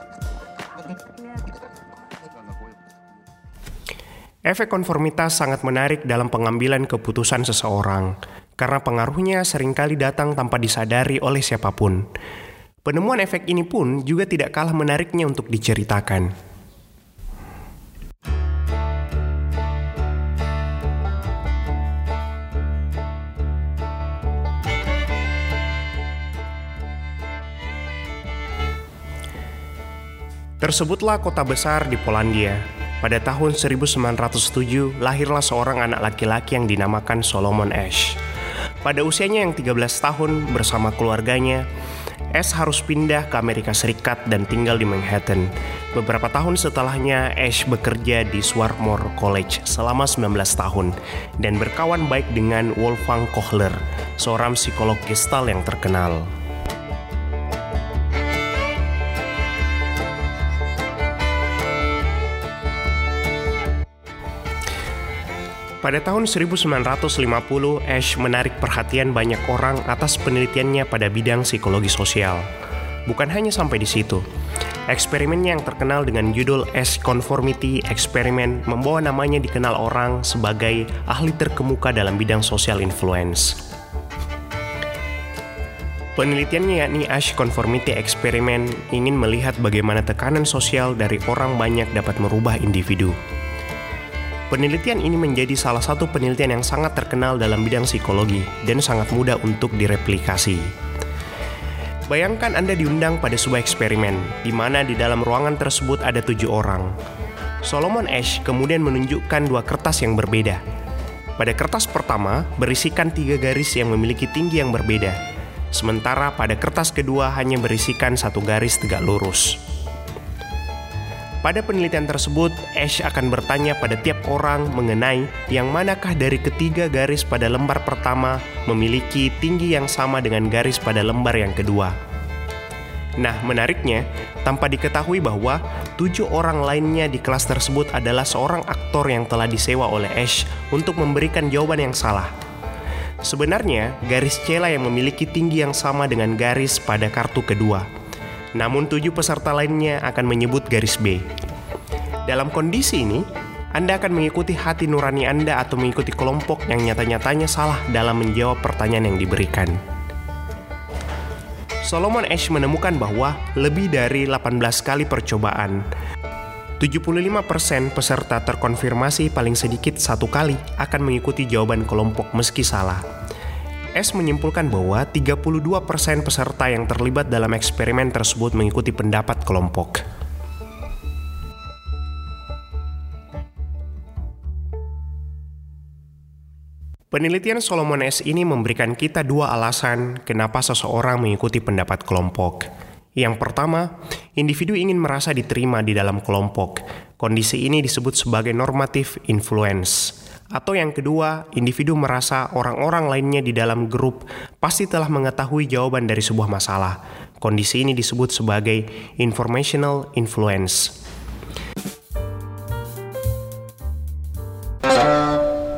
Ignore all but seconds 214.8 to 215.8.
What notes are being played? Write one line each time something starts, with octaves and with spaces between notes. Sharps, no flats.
C3
C4
A#2
D3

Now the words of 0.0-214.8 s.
Efek konformitas sangat menarik dalam pengambilan keputusan seseorang karena pengaruhnya sering kali datang tanpa disadari oleh siapa pun. Penemuan efek ini pun juga tidak kalah menariknya untuk diceritakan. Tersebutlah kota besar di Polandia. Pada tahun 1907, lahirlah seorang anak laki-laki yang dinamakan Solomon Ash. Pada usianya yang 13 tahun, bersama keluarganya, Ash harus pindah ke Amerika Serikat dan tinggal di Manhattan. Beberapa tahun setelahnya, Ash bekerja di Swarthmore College selama 19 tahun dan berkawan baik dengan Wolfgang Kohler, seorang psikolog gestal yang terkenal. Pada tahun 1950, Ash menarik perhatian banyak orang atas penelitiannya pada bidang psikologi sosial. Bukan hanya sampai di situ. Eksperimennya yang terkenal dengan judul Ash Conformity Experiment membawa namanya dikenal orang sebagai ahli terkemuka dalam bidang social influence. Penelitiannya yakni Ash Conformity Experiment ingin melihat bagaimana tekanan sosial dari orang banyak dapat merubah individu. Penelitian ini menjadi salah satu penelitian yang sangat terkenal dalam bidang psikologi dan sangat mudah untuk direplikasi. Bayangkan Anda diundang pada sebuah eksperimen, di mana di dalam ruangan tersebut ada tujuh orang. Solomon Ash kemudian menunjukkan dua kertas yang berbeda. Pada kertas pertama berisikan tiga garis yang memiliki tinggi yang berbeda, sementara pada kertas kedua hanya berisikan satu garis tegak lurus. Pada penelitian tersebut, Ash akan bertanya pada tiap orang mengenai yang manakah dari ketiga garis pada lembar pertama memiliki tinggi yang sama dengan garis pada lembar yang kedua. Nah, menariknya, tanpa diketahui bahwa tujuh orang lainnya di kelas tersebut adalah seorang aktor yang telah disewa oleh Ash untuk memberikan jawaban yang salah. Sebenarnya, garis cela yang memiliki tinggi yang sama dengan garis pada kartu kedua namun tujuh peserta lainnya akan menyebut garis B. Dalam kondisi ini, Anda akan mengikuti hati nurani Anda atau mengikuti kelompok yang nyata-nyatanya salah dalam menjawab pertanyaan yang diberikan. Solomon Ash menemukan bahwa lebih dari 18 kali percobaan, 75% peserta terkonfirmasi paling sedikit satu kali akan mengikuti jawaban kelompok meski salah. S menyimpulkan bahwa 32% peserta yang terlibat dalam eksperimen tersebut mengikuti pendapat kelompok. Penelitian Solomon S. ini memberikan kita dua alasan kenapa seseorang mengikuti pendapat kelompok. Yang pertama, individu ingin merasa diterima di dalam kelompok. Kondisi ini disebut sebagai normative influence. Atau yang kedua, individu merasa orang-orang lainnya di dalam grup pasti telah mengetahui jawaban dari sebuah masalah. Kondisi ini disebut sebagai informational influence.